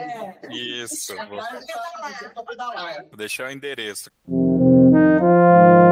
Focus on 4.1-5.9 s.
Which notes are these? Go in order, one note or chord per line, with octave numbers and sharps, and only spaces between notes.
F2 C3 D#3
C3 C4
D#3 D#4
F3 F4
G#2 D#3